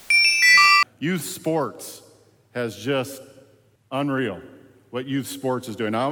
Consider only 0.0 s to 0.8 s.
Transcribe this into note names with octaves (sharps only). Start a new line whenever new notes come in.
D7
E7
B6
D6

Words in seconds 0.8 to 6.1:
Youth sports has just unreal what youth sports is doing. Now,